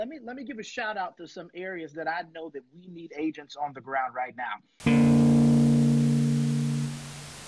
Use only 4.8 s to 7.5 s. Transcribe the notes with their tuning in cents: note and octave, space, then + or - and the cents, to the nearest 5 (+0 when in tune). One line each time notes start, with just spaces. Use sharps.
D3 -25 A#3 +0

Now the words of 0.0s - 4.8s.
Let me let me give a shout out to some areas that I know that we need agents on the ground right now.